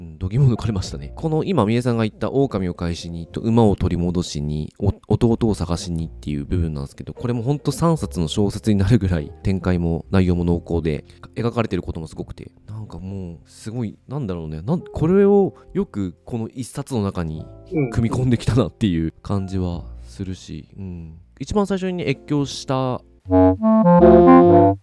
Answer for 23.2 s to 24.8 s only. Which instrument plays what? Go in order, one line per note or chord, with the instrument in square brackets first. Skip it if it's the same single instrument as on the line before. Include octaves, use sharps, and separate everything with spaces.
[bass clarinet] F#2
A3
F3
[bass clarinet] D2 [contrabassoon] F3
[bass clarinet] C4
G2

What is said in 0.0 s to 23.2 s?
うん、度肝抜かれましたね。この今、三重さんが言った狼を返しに、と馬を取り戻しに、弟を探しにっていう部分なんですけど、これもほんと3冊の小説になるぐらい展開も内容も濃厚で、描かれてることもすごくて、なんかもう、すごい、なんだろうね、なんこれをよくこの一冊の中に組み込んできたなっていう感じはするし、うん、一番最初に、ね、越境した